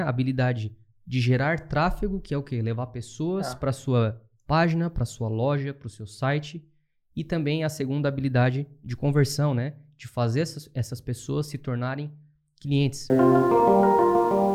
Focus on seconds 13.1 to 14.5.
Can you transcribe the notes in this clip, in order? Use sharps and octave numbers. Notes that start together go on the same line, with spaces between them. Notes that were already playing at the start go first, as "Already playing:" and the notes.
Already playing: C3
F4
F4
A#3
G3
A#4
F4
A#3
G3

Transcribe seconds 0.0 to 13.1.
A habilidade de gerar tráfego, que é o quê? Levar pessoas é. para sua página, para sua loja, para o seu site, e também a segunda habilidade de conversão, né? De fazer essas, essas pessoas se tornarem clientes.